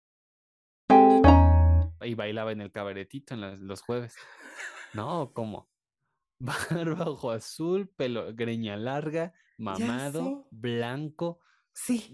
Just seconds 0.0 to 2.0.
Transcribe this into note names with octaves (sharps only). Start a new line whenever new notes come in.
G#3 C4 G4 A4
E2 C#4 D#4 A#5